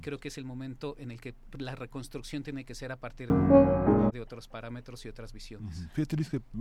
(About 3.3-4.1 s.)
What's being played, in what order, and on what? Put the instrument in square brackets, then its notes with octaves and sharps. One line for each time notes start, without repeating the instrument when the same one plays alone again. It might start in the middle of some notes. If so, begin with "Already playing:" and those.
Already playing: [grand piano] G#1 F#2 C#3 F#3 A#3
[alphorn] C#4
[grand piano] A#2 G#3 D#4 G#4